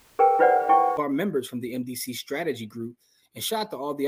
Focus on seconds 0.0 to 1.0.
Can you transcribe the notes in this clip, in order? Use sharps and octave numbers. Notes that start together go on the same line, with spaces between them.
G#4 A#4 B4 G5 G#5
E4 F4 B4 C5 D5 F#5
E4 G5 G#5 C#6